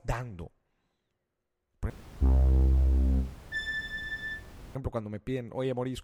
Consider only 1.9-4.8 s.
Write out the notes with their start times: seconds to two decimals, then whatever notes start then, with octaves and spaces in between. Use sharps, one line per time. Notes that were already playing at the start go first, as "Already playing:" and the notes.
2.21 C2
3.52 A6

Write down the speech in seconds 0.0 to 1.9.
dando, por